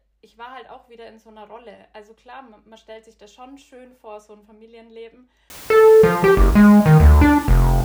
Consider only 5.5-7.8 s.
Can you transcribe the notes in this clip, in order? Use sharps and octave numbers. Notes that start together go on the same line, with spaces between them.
A4
F3
G4
F#1
G#3
D#3
D2
D4
F1